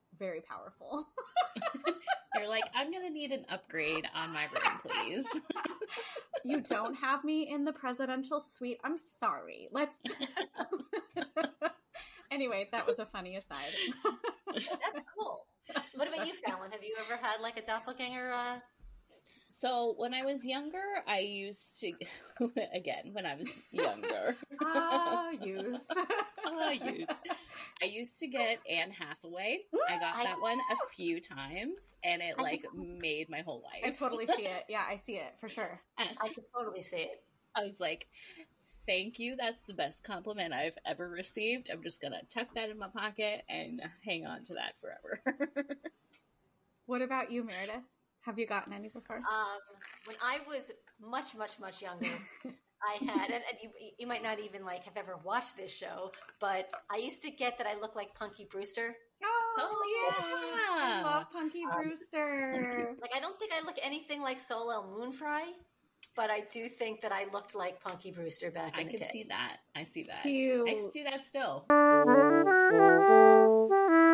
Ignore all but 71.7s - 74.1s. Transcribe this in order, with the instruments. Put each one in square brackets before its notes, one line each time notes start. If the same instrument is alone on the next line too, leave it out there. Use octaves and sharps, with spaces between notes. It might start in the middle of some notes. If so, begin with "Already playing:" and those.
Already playing: [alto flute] D4
[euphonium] D3
[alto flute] B3
C#4
D4
E4
G4
F#4
[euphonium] E3 [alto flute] A4
[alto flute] G4
F#4
G4
[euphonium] A3
[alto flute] G4
E4